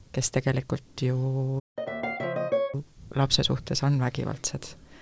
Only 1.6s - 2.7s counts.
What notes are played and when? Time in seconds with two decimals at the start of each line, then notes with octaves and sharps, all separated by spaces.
1.78 D#5
1.87 D#2 E5
2.03 F5
2.20 C#3 F3 E5
2.36 D#5
2.52 C#5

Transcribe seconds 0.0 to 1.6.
kes tegelikult ju